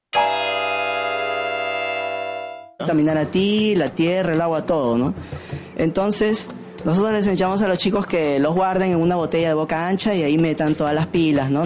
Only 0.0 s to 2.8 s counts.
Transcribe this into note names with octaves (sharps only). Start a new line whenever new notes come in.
G2 E4 G#4 D5 F5 G#5 A#5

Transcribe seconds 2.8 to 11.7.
contaminar a ti, la tierra, el agua, todo, ¿no? Entonces, nosotros les enseñamos a los chicos que los guarden en una botella de boca ancha y ahí metan todas las pilas, ¿no?